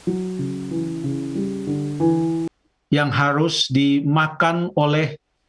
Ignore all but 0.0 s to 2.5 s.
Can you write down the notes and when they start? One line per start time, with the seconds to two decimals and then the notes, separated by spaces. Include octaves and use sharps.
0.07 F#3
0.39 C#3
0.71 E3
1.04 C#3
1.35 G3
1.67 D3
2.00 E3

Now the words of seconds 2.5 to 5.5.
yang harus dimakan oleh